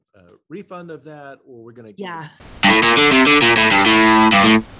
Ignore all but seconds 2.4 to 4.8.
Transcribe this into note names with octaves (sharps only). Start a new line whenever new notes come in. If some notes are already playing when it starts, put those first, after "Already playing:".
G2
A2
A#2
D3
C3
D3
A#2
A2
G2
A2
G2
A2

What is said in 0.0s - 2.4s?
a refund of that or we're going to yeah